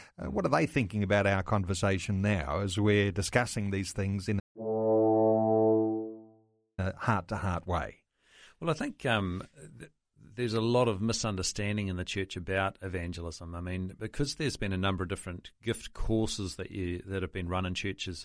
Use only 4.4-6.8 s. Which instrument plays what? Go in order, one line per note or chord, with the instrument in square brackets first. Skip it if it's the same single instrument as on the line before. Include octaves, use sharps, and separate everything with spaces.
[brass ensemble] A2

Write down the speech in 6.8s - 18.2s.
a heart to heart way? Well, I think um, th- there's a lot of misunderstanding in the church about evangelism. I mean, because there's been a number of different gift courses that you that have been run in churches.